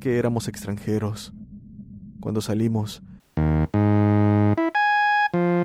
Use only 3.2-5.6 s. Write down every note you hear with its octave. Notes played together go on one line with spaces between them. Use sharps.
D#2
G#2
E4
G#5
F3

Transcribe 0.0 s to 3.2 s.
que éramos extranjeros. Cuando salimos,